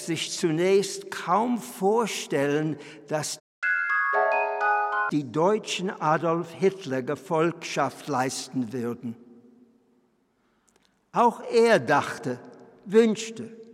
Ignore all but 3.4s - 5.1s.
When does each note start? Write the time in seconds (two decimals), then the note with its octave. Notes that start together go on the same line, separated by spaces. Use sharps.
3.63 F6 F#6 G#6 C7 E7
3.89 C#6 D#6 G#6
4.13 G#4 C#5 D#5 E5 F#5 A5
4.32 A#5 D#7
4.61 G#5 D#6 F#6
4.92 C6 F6 F#6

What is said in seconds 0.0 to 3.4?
sich zunächst kaum vorstellen, dass